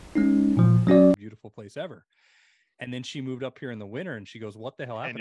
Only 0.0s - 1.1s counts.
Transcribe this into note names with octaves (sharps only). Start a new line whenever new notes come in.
G#3 C#4 D#4
A#2 F3
F#3 C#4 F#4 D5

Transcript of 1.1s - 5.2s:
beautiful place ever." And then she moved up here in the winter and she goes, What the hell happened?